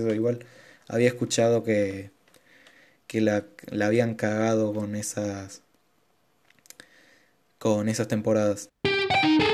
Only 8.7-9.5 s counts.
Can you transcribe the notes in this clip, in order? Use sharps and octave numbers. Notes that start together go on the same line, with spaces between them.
G4
F#5 G5
D#4
G#4 A4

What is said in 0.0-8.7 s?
Eso igual había escuchado que, que la, la habían cagado con esas con esas temporadas.